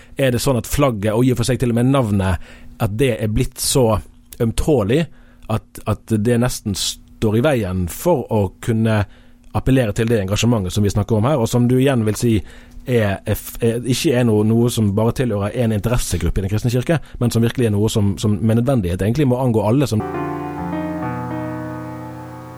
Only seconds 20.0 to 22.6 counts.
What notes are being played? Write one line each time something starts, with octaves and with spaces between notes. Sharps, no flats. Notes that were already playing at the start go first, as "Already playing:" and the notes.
Already playing: F2 D3 F#4 G4 C5
D3 F4
F2
D#4
B2
D#4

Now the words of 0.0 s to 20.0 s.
er det sånn at flagget, og i og for seg til og med navnet, at det er blitt så ømtålig at, at det nesten står i veien for å kunne appellere til det engasjementet som vi snakker om her, og som du igjen vil si er, er, er, ikke er noe, noe som bare tilhører én interessegruppe i Den kristne kirke, men som virkelig er noe som, som med nødvendighet egentlig må angå alle som